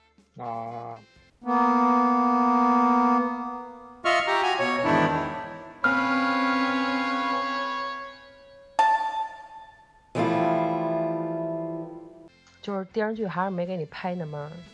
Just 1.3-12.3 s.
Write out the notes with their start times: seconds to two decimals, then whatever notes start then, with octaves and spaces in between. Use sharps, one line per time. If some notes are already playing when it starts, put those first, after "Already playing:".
1.44 A#3 B3
4.05 F4 D#5 E5 C#6 F6
4.27 G4 A#5
4.43 F#4 G#5
4.59 B2 C#5
4.84 E2 G#2 D#3 D4 E4
5.84 C4 C#4 B4 C#5 F5 B5 F6
8.79 A5
10.15 E3 F3 G3 A3 E4 F4